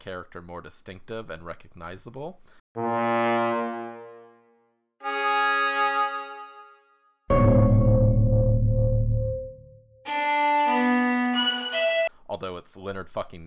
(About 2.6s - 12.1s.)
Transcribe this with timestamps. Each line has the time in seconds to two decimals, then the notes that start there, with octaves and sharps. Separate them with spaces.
2.77 A#2
5.03 C#4 G#4
7.30 D1 G#2 B2 C5 C#5
10.06 D4
10.66 B3
11.35 F#6
11.72 E5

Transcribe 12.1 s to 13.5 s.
Although it's Leonard fucking